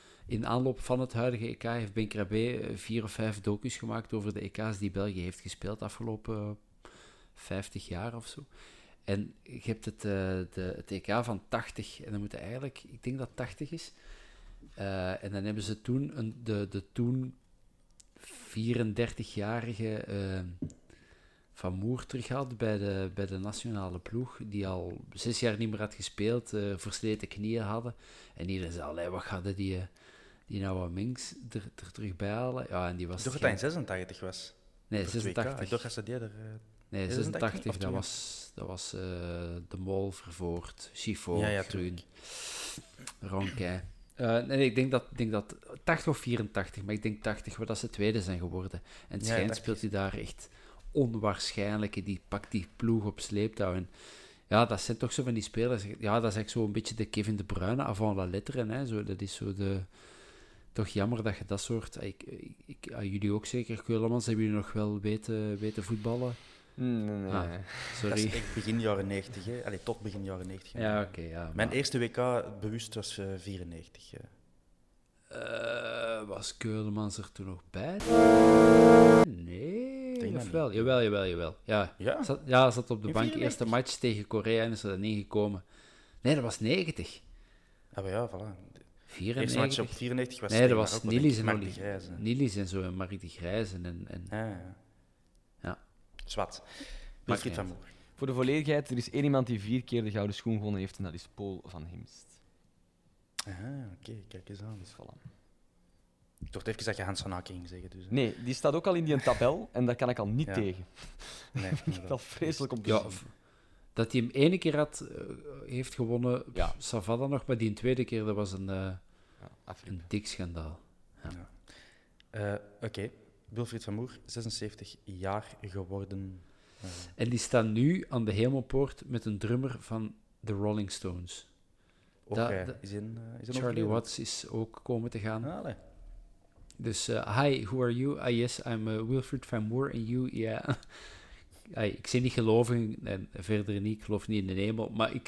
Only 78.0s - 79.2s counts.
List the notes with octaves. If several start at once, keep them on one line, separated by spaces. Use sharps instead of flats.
A2 E3 A#3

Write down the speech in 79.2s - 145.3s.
Nee, Denk dat of wel? Jawel, jawel, jawel. Ja, Ja? Zat, ja, zat op de In bank. 94? Eerste match tegen Korea en is er dan ingekomen. Nee, dat was 90. Ah, maar ja, voilà. De 94. eerste match op 94 was nee, dat was Nilis ik, en, Mark de Oli- Grijze. Nilis en zo, en Mark de Grijzen. En, en, Ah, ja. ja. Zwat. Wilfried van Moer. Voor de volledigheid, er is één iemand die vier keer de gouden schoen gewonnen heeft en dat is Paul van Himst. Ah, oké, kijk eens aan. Dus voilà. Ik dacht even dat je Hans van Aken ging zeggen. Dus, Nee, die staat ook al in die tabel en daar kan ik al niet Ja. tegen. nee, Ik vind dat vreselijk om te Ja, zien. Dat hij hem ene keer had, eh, heeft gewonnen, Ja. Savada nog, maar die een tweede keer, dat was een, eh, Ja, afrip. een dik schandaal. Eh, Oké, Wilfried van Moer, 76 jaar geworden. En die staan nu aan de hemelpoort met een drummer van de Rolling Stones. dat- is in, is Charlie overleden. Watts is ook komen te gaan. Allee. Dus, eh, hi, who are you? Ah, yes, I'm uh, Wilfred Van Moor and you, yeah. Ik zie niet geloven, en verder niet, ik geloof niet in de hemel, maar ik